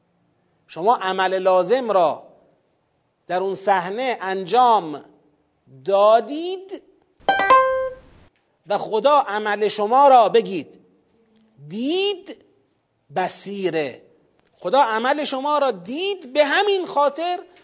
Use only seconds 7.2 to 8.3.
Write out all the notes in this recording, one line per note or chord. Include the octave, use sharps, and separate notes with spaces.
G5
G4
C5